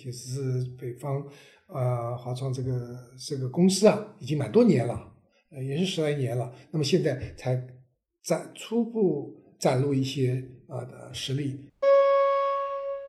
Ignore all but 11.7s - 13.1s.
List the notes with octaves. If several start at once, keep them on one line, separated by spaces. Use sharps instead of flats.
C#5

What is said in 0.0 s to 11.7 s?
其实是北方呃华创这个这个公司啊，已经蛮多年了，呃，也是十来年了。那么现在才展初步展露一些啊的实力。